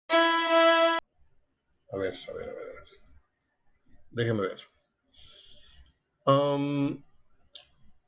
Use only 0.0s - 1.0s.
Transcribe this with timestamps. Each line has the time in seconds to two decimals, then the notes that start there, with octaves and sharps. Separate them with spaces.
0.10 E4
0.49 E4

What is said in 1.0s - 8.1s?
A ver, a ver, a ver. Déjeme ver. Um,